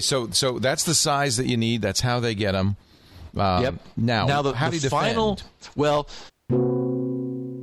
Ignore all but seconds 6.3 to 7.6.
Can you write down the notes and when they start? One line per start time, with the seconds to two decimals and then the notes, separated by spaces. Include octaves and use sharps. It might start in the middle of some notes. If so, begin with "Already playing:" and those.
6.50 C3 A#3 C4 F#4 B4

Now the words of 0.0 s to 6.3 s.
so so that's the size that you need. That's how they get them. Um, Yep. Now, now the, how the do you defend? final, well,